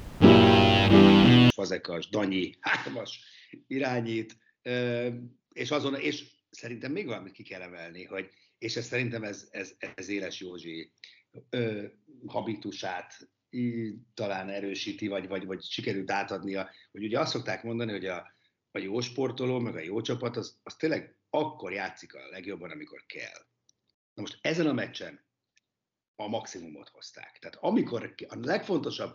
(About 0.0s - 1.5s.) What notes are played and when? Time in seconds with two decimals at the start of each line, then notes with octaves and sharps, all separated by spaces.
0.22 G2 A#2 F#3 A#3 E4 G4
0.90 G2 E3 B3 D4 G4
1.24 B2